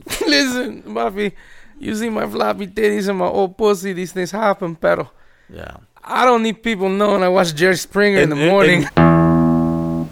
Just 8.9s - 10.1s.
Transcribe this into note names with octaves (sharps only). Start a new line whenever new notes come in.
E2